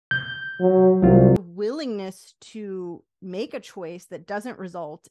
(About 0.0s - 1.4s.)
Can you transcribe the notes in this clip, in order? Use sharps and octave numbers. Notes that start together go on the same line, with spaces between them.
G6
F#3
C2 F#3 F4